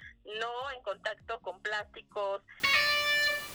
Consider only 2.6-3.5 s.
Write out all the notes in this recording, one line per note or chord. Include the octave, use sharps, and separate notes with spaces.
C#5
D5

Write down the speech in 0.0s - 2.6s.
no en contacto con plásticos,